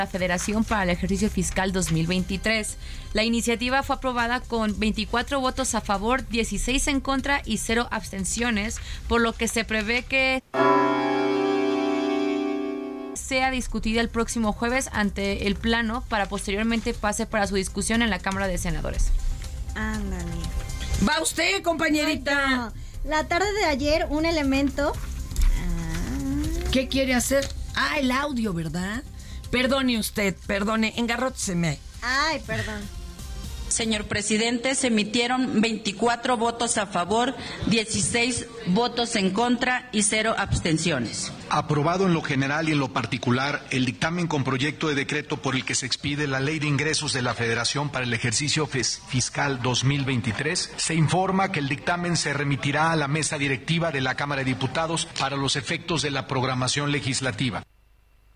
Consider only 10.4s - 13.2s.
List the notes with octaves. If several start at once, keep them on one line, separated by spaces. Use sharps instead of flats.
C3 C#4 D4 E4 F#4 G4